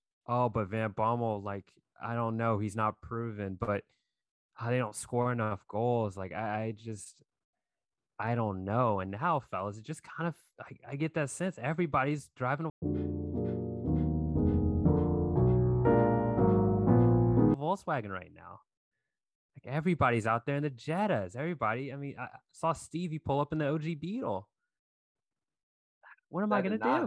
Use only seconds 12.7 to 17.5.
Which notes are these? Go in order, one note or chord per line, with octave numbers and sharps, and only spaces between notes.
F2 D3 G#3 D4 F#4
A#2 F#3 A#3 D4 G#4
D#2 D#3 F#3 B3
F1 D#2 D#3 G#3 B3
F2 D3 F3 A#3
B1 B2 F#3
A#2 G#3 D4 F4 A#4
G#1 G#2 F#3 A#3
A#1 A#2 F3 B3
D#3 G#3 B3